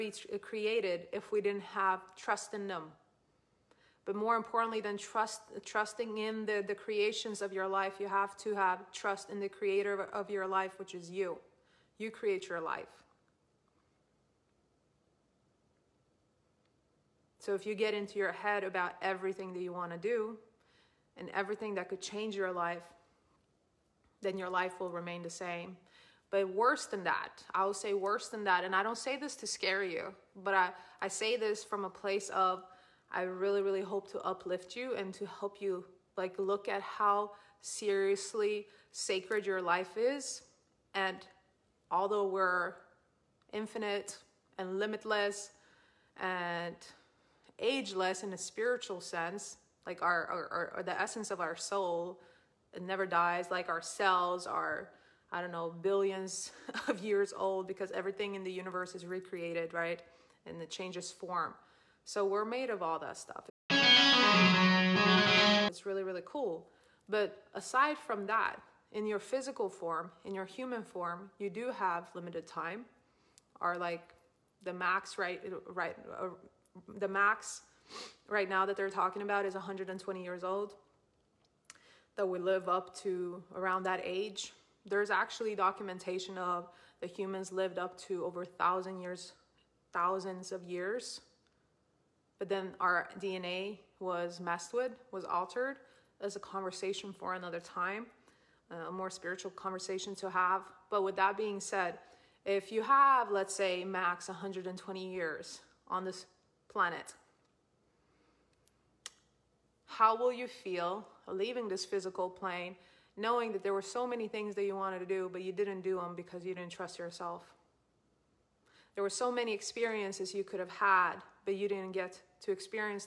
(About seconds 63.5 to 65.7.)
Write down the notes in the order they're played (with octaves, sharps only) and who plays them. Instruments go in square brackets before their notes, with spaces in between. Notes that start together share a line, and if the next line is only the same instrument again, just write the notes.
[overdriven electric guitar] C#4
B3
C#4
B3
G#3
F#3
F#3
F#3
G#3
F#3
G#3
F#3
G#3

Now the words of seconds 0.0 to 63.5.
be created if we didn't have trust in them. But more importantly than trust, trusting in the, the creations of your life, you have to have trust in the creator of your life, which is you. You create your life. So if you get into your head about everything that you want to do and everything that could change your life, then your life will remain the same. But worse than that, I will say worse than that. And I don't say this to scare you, but I, I say this from a place of I really, really hope to uplift you and to help you like look at how seriously sacred your life is. And although we're infinite and limitless and ageless in a spiritual sense, like our, our, our the essence of our soul it never dies, like our cells are, I don't know, billions of years old because everything in the universe is recreated, right? And it changes form. So we're made of all that stuff.